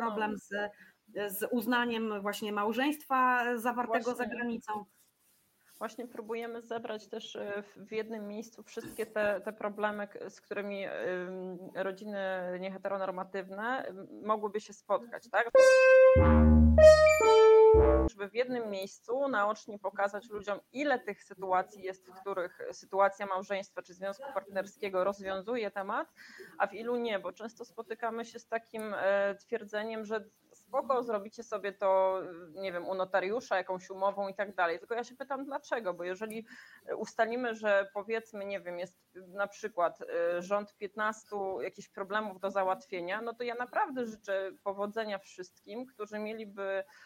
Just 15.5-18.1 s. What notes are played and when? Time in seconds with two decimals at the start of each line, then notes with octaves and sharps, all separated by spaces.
15.55 C5
16.16 D#2
16.78 D#5
17.06 D7
17.21 A4
17.74 C2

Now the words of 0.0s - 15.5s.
problem z, z uznaniem właśnie małżeństwa zawartego właśnie. za granicą. Właśnie próbujemy zebrać też e, w jednym miejscu wszystkie te, te problemy, z którymi rodziny nieheteronormatywne mogłyby się spotkać, tak?